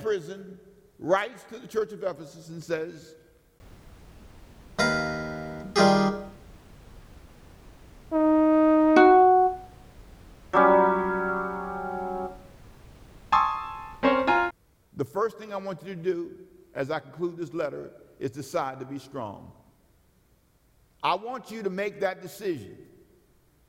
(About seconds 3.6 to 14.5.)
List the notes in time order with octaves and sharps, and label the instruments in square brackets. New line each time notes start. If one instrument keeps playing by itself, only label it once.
[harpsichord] D#2 B4 F5 A#5
D#3 G3 F4 G4 G#4
[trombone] D#4
[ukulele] F#4
[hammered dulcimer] F#3 G3 C#4
[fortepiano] G#5 A5 C6 C#6 D#6 E6
C4 C#4 A#4 C5 C#5
F4 G#5 A#5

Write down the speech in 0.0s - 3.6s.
prison writes to the church of Ephesus and says,